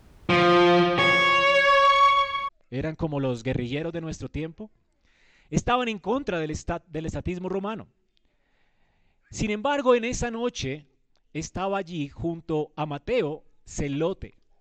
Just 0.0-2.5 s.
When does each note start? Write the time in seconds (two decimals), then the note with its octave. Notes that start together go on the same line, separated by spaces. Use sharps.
0.30 F3
0.99 C#5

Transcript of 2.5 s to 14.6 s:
Eran como los guerrilleros de nuestro tiempo estaban en contra del estatismo romano. Sin embargo, en esa noche estaba allí junto a Mateo Celote,